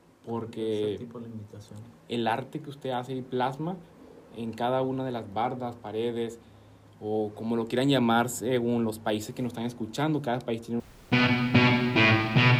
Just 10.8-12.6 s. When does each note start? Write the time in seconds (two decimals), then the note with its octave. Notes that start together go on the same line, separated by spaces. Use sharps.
11.13 B2
11.55 B2
11.96 A2
12.37 B2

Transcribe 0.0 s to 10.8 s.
porque el arte que usted hace y plasma en cada una de las bardas, paredes, o como lo quieran llamar según los países que nos están escuchando, cada país tiene